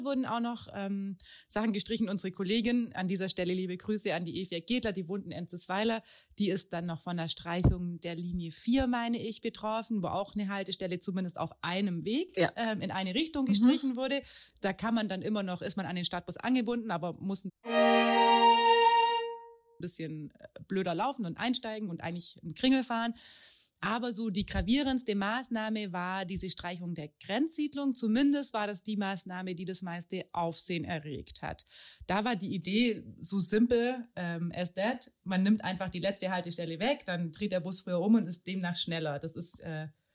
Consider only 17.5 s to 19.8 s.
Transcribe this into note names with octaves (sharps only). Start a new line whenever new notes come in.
A#3 G4 D#5
A#4 A#5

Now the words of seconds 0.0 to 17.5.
wurden auch noch ähm, Sachen gestrichen. Unsere Kollegin, an dieser Stelle liebe Grüße an die Evia Gedler, die wohnt in Enzesweiler, die ist dann noch von der Streichung der Linie 4, meine ich, betroffen, wo auch eine Haltestelle zumindest auf einem Weg ja. ähm, in eine Richtung mhm. gestrichen mhm. wurde. Da kann man dann immer noch, ist man an den Stadtbus angebunden, aber muss ein